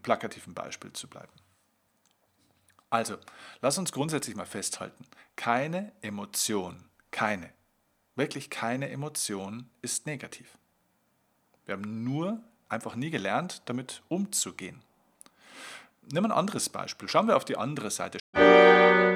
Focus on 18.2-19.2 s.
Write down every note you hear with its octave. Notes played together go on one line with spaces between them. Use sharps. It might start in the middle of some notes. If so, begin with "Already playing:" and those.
F#3 B3 D4 G4 A#4 D5 G5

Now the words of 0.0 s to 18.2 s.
plakativen Beispiel zu bleiben. Also, lass uns grundsätzlich mal festhalten, keine Emotion, keine, wirklich keine Emotion ist negativ. Wir haben nur einfach nie gelernt, damit umzugehen. Nimm ein anderes Beispiel. Schauen wir auf die andere Seite.